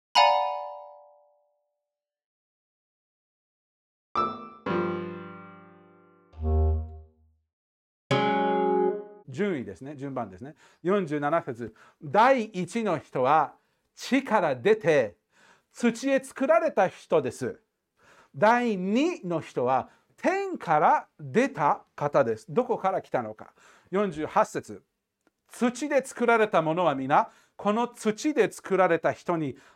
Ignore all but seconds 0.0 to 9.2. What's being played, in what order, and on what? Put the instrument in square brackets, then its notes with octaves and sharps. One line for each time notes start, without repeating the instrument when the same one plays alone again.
[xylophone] D5 F5 F#5 G#5 A#5 B5
[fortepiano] D6 E6
G2 F3
[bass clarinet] D#2
[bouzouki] F#3 G#3 C#4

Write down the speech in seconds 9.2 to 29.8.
順位ですね。順番ですね。47節。第一の人は地から出て土へ作られた人です。第2の人は天から出た方です。どこから来たのか。48節。土で作られたものは皆この土で作られた人に